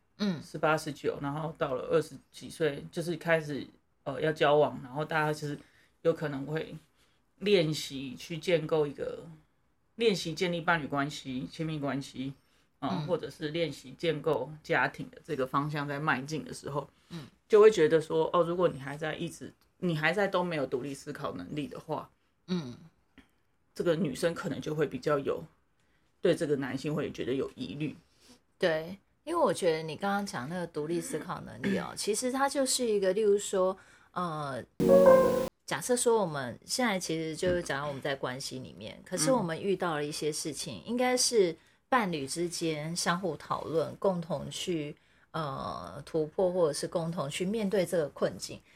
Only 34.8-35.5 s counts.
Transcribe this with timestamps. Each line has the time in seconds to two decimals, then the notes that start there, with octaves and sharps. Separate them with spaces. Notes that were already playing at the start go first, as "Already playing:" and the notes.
Already playing: D#3 F#3 A#3 C#4
34.89 C#5
35.06 C5
35.23 B4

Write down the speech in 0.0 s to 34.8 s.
嗯，十八十九，然后到了二十几岁，就是开始呃要交往，然后大家其实有可能会练习去建构一个练习建立伴侣关系、亲密关系，啊、或者是练习建构家庭的这个方向在迈进的时候，嗯，就会觉得说，哦，如果你还在一直你还在都没有独立思考能力的话，嗯，这个女生可能就会比较有对这个男性会觉得有疑虑。对，因为我觉得你刚刚讲那个独立思考能力哦， 其实它就是一个，例如说，呃，